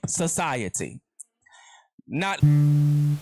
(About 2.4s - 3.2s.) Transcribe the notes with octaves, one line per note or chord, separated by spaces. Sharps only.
D3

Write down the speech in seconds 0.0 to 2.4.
society not